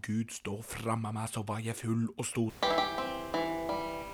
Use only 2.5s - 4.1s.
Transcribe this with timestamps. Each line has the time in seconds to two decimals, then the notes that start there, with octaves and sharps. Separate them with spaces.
2.63 E3 G4
2.70 E4
2.78 G4
2.98 C4
3.34 E3
3.69 G3